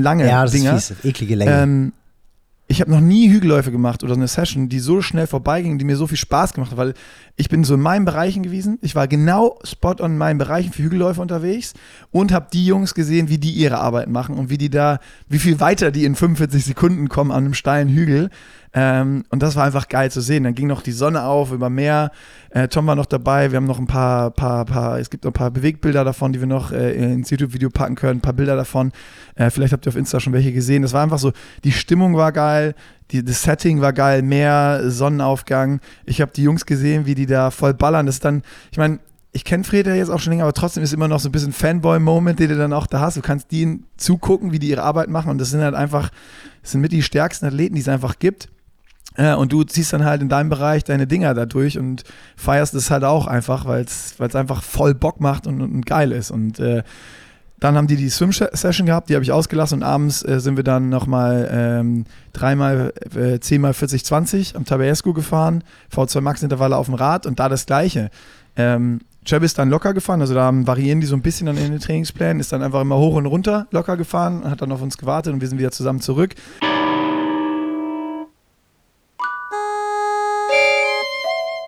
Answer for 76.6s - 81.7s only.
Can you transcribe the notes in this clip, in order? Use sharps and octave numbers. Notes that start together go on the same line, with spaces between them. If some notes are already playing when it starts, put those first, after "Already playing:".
D#4 E4 G4 B4 C#5 D5
B5 D6 F#6
G#4
C#5 D5 F5 D7
C6
E5 F#5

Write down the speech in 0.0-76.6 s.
lange Ja, das Dinger. ist fies, eklige Länge. Ähm, ich habe noch nie Hügelläufe gemacht oder eine Session, die so schnell vorbeiging, die mir so viel Spaß gemacht hat, weil ich bin so in meinen Bereichen gewesen. Ich war genau spot on in meinen Bereichen für Hügelläufe unterwegs und habe die Jungs gesehen, wie die ihre Arbeit machen und wie die da, wie viel weiter die in 45 Sekunden kommen an einem steilen Hügel. Ähm, und das war einfach geil zu sehen. Dann ging noch die Sonne auf über Meer. Äh, Tom war noch dabei. Wir haben noch ein paar, paar, paar, es gibt noch ein paar Bewegbilder davon, die wir noch äh, ins YouTube-Video packen können. Ein paar Bilder davon. Äh, vielleicht habt ihr auf Insta schon welche gesehen. Das war einfach so, die Stimmung war geil. Die, das Setting war geil, Meer, Sonnenaufgang. Ich habe die Jungs gesehen, wie die da voll ballern. Das ist dann, ich meine, ich kenne Fred ja jetzt auch schon länger, aber trotzdem ist immer noch so ein bisschen Fanboy-Moment, den du dann auch da hast. Du kannst denen zugucken, wie die ihre Arbeit machen und das sind halt einfach, das sind mit die stärksten Athleten, die es einfach gibt. Äh, und du ziehst dann halt in deinem Bereich deine Dinger da durch und feierst es halt auch einfach, weil es einfach voll Bock macht und, und geil ist. Und äh, dann haben die die Swim-Session gehabt, die habe ich ausgelassen und abends äh, sind wir dann nochmal ähm, dreimal, äh, zehnmal 40, 20 am Tabasco gefahren, V2 Max-Intervalle auf dem Rad und da das Gleiche. Ähm, Cheb ist dann locker gefahren, also da variieren die so ein bisschen dann in den Trainingsplänen, ist dann einfach immer hoch und runter locker gefahren, hat dann auf uns gewartet und wir sind wieder zusammen zurück.